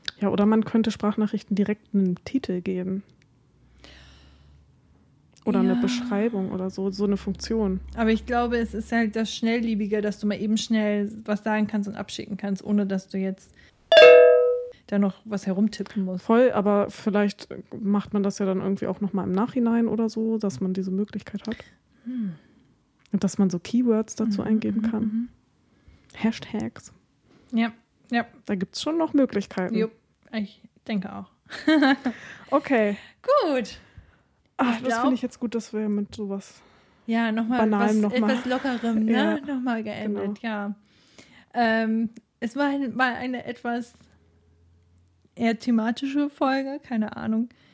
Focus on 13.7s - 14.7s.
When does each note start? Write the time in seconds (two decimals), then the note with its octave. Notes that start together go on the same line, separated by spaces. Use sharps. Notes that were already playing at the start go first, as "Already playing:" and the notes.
13.92 E5
13.97 D#5
14.02 B4